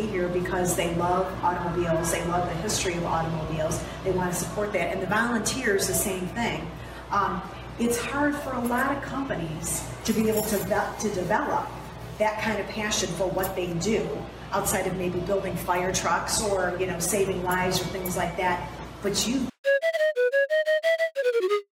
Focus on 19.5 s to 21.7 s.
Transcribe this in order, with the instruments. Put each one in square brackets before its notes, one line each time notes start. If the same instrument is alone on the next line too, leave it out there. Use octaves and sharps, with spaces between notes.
[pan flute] C#5
E5
E5
D#5
B4
C#5
D#5
D#5
E5
E5
C#5
B4
A#4
F#4
G#4